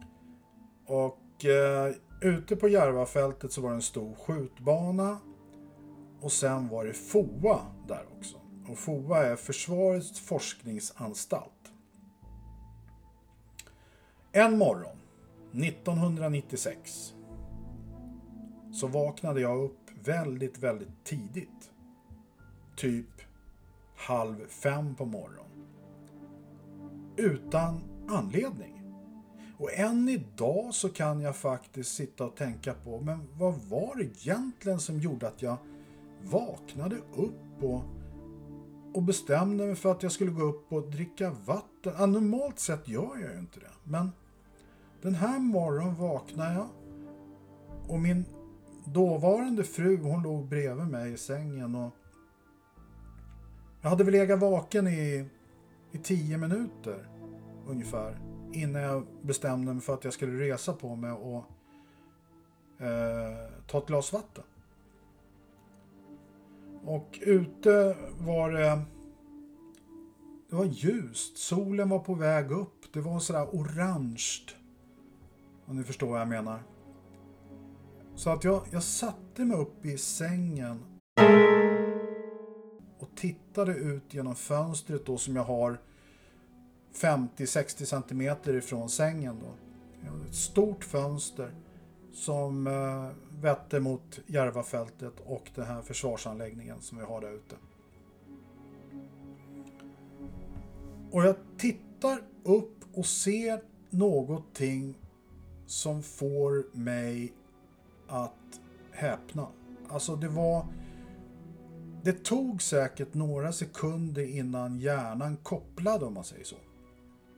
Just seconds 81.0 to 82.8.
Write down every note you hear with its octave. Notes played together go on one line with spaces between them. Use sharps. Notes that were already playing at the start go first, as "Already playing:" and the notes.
G#3 A3 A#4 E5